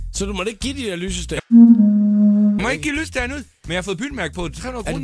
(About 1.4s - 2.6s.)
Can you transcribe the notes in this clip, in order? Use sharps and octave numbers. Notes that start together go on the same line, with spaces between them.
A#3
A#3
G#3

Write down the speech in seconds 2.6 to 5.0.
Jeg må ikke give lysstager ud, men jeg har fået byttemærke på 300 Er kroner.